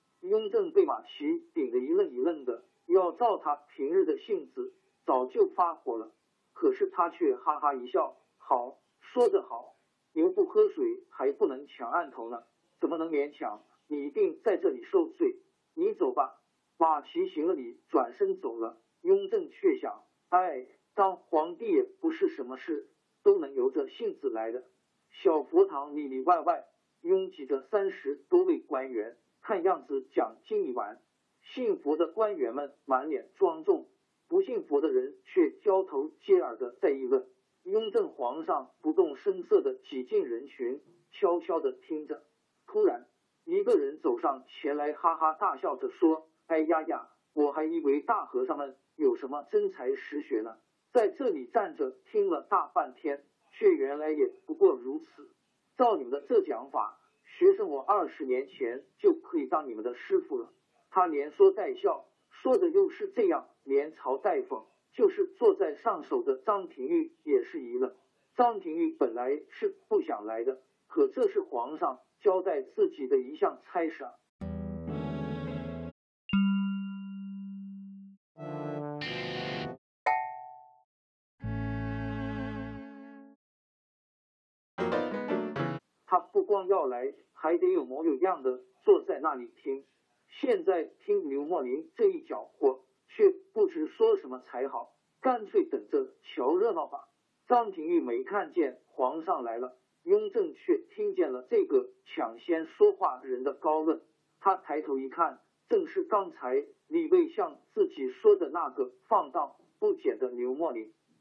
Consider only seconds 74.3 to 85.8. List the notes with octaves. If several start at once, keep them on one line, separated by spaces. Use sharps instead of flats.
E2 G3
D3 D#3 G#3 A3 C#4 F#4 E5
C5 E5
G3 F7
D3 D#3 F3 E5
D2 B2 F3 B3 C4
G1 C3 F#4
E5 F#5 G5 A5
A1 A3 C#4
F2 F#3 A#3
B3 D#4 F4 A#4 C5 D5
G#3 B3
F#3 A3 A#3 D4
C#3 E3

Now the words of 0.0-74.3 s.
雍正被马齐顶得一愣一愣的，要照他平日的性子，早就发火了。可是他却哈哈一笑：“好，说得好。”牛不喝水还不能抢案头呢，怎么能勉强？你一定在这里受罪。你走吧。马齐行了礼，转身走了。雍正却想：哎，当皇帝也不是什么事都能由着性子来的。小佛堂里里外外拥挤着三十多位官员，看样子讲经一完。信佛的官员们满脸庄重，不信佛的人却交头接耳的在议论。雍正皇上不动声色的挤进人群，悄悄的听着。突然，一个人走上前来，哈哈大笑着说：“哎呀呀，我还以为大和尚们有什么真才实学呢，在这里站着听了大半天，却原来也不过如此。照你们的这讲法，学生我二十年前就可以当你们的师傅了。”他连说带笑，说的又是这样连嘲带讽。就是坐在上首的张廷玉也是一愣。张廷玉本来是不想来的，可这是皇上交代自己的一项差事，